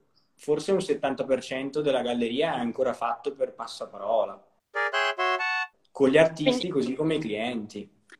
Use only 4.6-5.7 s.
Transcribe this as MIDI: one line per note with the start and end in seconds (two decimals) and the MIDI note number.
4.75 4.87 68
4.75 4.87 70
4.75 4.87 74
4.93 5.10 68
4.93 5.10 73
4.93 5.10 76
4.93 5.10 79
4.93 5.10 84
4.93 5.10 90
5.18 5.35 66
5.18 5.35 73
5.18 5.35 76
5.18 5.35 84
5.39 5.63 78
5.39 5.63 81
5.39 5.63 85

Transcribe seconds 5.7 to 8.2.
con gli artisti quindi, così come i clienti.